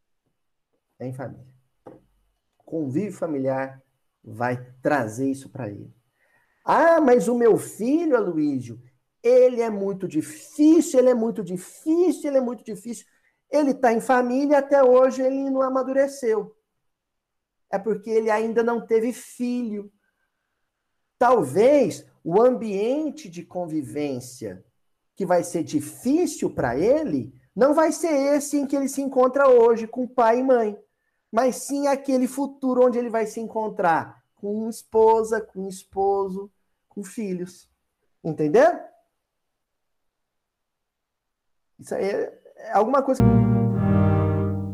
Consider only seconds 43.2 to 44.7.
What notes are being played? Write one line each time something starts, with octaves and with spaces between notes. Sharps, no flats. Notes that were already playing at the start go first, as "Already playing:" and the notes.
Already playing: B1 A#2 G3 A#3
G2 D#3 G3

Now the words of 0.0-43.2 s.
Em família. Convívio familiar vai trazer isso para ele. Ah, mas o meu filho, Aloísio, ele é muito difícil, ele é muito difícil, ele é muito difícil. Ele está em família até hoje ele não amadureceu. É porque ele ainda não teve filho. Talvez o ambiente de convivência que vai ser difícil para ele não vai ser esse em que ele se encontra hoje com pai e mãe, mas sim aquele futuro onde ele vai se encontrar com esposa, com esposo, com filhos. Entendeu? Isso aí é alguma coisa